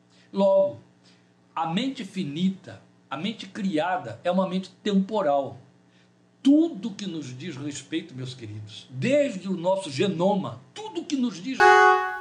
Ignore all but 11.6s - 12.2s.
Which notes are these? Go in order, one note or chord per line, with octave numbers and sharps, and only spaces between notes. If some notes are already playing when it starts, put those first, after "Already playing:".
Already playing: F#4 G#4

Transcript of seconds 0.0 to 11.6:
Logo, a mente finita a mente criada é uma mente temporal. Tudo que nos diz respeito, meus queridos, desde o nosso genoma, tudo que nos diz